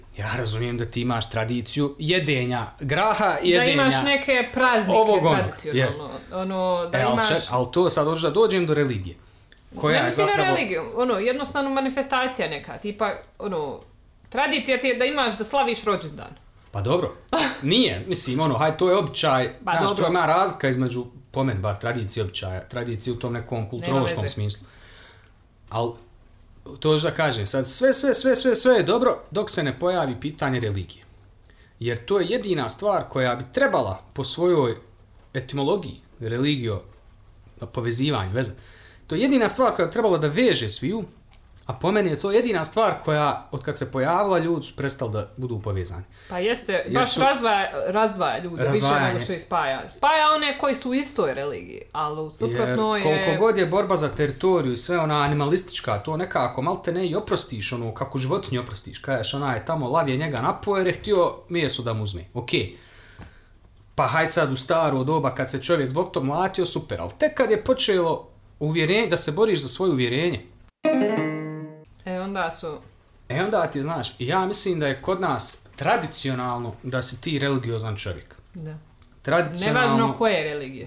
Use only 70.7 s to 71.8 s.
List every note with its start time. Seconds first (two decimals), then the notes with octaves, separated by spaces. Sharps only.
70.85 D#4
70.93 C4
71.01 G#3
71.09 A3
71.17 D#3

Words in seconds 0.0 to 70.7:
Ja razumijem da ti imaš tradiciju jedenja graha, Da jedenja... imaš neke praznike ovog ono, tradicionalno. jest. Ono, da e, ali, imaš... ček, ali to sad hoću da dođem do religije. Koja ne mislim zapravo... na religiju, ono, jednostavno manifestacija neka, tipa, ono, tradicija ti je da imaš da slaviš rođendan. Pa dobro, nije, mislim, ono, haj, to je običaj, Pa znaš, dobro. to razlika između, po meni, bar tradicije običaja, tradicije u tom nekom kulturološkom smislu. Ali, to da kažem, sad sve, sve, sve, sve, sve je dobro dok se ne pojavi pitanje religije. Jer to je jedina stvar koja bi trebala po svojoj etimologiji, religio, povezivanje, veze, to je jedina stvar koja bi trebala da veže sviju, a po meni je to jedina stvar koja, od kad se pojavila, ljudi su prestali da budu povezani. Pa jeste, baš su- razdvaja, razdvaja ljude više nego što ih spaja. Spaja one koji su u istoj religiji, ali u suprotno je... koliko god je borba za teritoriju i sve ona animalistička, to nekako malte ne i oprostiš, ono, kako životinju oprostiš. Kažeš, ona je tamo, lav je njega napo jer je htio meso da mu uzme. Okej. Pa haj sad u staro doba kad se čovjek zbog tog mlatio, super. Ali tek kad je počelo uvjerenje, da se boriš za svoje uvjerenje,